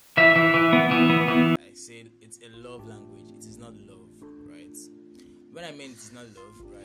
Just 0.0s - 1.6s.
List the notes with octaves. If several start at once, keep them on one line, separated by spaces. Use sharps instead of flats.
E3 E5
E3
E3
B3
E3
B3
E3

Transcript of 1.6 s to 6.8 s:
I said it's a love language. It is not love, right? When I mean it is not love, right?